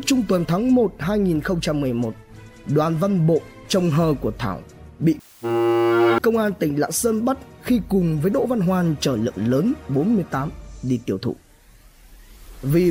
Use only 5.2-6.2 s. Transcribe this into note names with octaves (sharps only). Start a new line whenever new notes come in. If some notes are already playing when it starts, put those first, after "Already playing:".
A#2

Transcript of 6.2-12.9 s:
công an tỉnh Lạng Sơn bắt khi cùng với Đỗ Văn Hoan chở lượng lớn 48 đi tiêu thụ. Vì